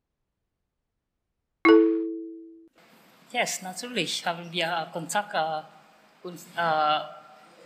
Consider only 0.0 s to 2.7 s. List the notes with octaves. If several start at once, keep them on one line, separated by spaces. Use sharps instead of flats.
E4 A4